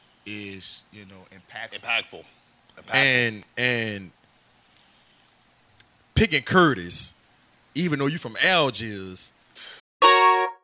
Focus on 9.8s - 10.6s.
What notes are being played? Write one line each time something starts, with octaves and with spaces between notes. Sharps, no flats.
F#4 A#4 C#5